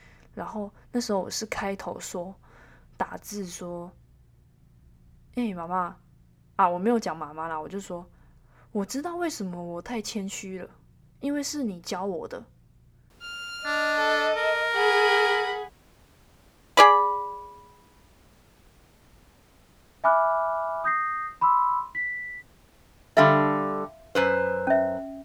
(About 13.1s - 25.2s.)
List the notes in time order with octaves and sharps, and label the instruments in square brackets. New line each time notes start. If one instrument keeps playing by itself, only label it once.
[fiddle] F6
[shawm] D4 [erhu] D#5
[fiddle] A4
[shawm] A#4
[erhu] G#4 [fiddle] F#5 B5
[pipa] G#4 D5 B5
[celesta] E5 G#5 B5 D6 F6 F#6
D#6 G6 A#6 C7
B5 C6 D6 E6
B6
[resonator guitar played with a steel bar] D3 G3 A4 [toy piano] E5 F5 C6
[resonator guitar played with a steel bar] F#2 B4 C5
[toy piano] C#4 E5